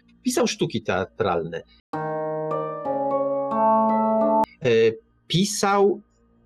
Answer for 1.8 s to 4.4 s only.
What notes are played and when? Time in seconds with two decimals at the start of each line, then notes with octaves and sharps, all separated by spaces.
1.93 D#3
2.51 D5
2.85 C#3
3.11 C#5
3.51 A3
3.89 E5
4.21 D4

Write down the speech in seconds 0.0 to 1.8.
pisał sztuki teatralne,